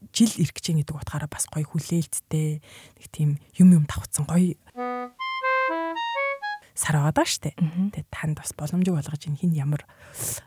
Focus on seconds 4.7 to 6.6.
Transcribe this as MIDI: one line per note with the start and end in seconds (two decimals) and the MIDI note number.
4.77 5.03 59
5.20 5.38 84
5.43 5.68 72
5.70 5.91 64
5.96 6.15 82
6.16 6.32 73
6.43 6.53 80